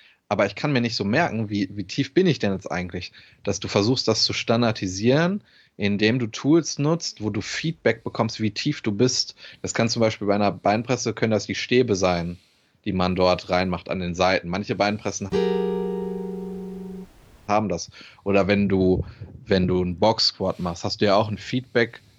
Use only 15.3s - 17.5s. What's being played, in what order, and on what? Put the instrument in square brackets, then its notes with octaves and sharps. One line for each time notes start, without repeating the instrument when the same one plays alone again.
[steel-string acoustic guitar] F#3 G4 G#4 A#4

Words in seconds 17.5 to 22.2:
haben das. Oder wenn du, wenn du einen Box Squat machst, hast du ja auch ein Feedback,